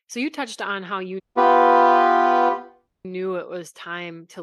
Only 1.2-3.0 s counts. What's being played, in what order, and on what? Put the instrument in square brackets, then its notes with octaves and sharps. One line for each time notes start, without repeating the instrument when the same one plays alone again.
[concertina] B3 F4 G4 B4